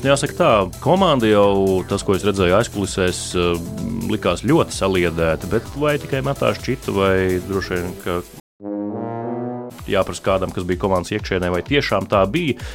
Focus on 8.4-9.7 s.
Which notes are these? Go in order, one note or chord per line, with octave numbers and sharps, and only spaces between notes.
G#2
A#2
B2